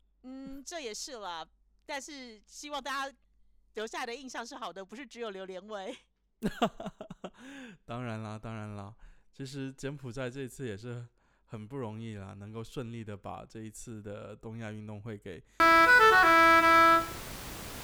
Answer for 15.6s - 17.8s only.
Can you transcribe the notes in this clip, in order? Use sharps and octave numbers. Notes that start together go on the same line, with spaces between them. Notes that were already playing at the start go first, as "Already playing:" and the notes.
Already playing: E4
B4
A4
F#4
E4
E4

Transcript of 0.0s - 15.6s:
嗯，这也是啦，但是希望大家留下来的印象是好的，不是只有榴莲味。当然啦，当然啦，其实柬埔寨这次也是很不容易啦，能够顺利的把这一次的东亚运动会给